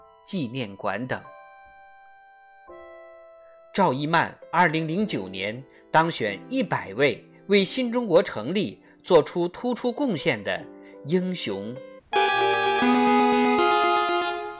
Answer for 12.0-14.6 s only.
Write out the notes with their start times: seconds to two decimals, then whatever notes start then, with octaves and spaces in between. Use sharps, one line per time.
12.13 A#3 G4 A4 B4 G#5
12.34 A#2
12.82 B3 G#4
13.58 F4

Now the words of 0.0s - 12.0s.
纪念馆等。赵一曼二零零九年当选一百位为新中国成立做出突出贡献的英雄